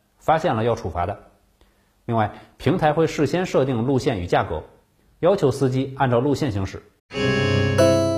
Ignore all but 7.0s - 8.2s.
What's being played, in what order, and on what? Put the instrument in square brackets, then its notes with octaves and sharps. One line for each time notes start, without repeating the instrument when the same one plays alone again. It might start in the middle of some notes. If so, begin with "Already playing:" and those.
[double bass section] C#2 G2 C3 [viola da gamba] C4 G#4 C#5
[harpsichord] E4 [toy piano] C5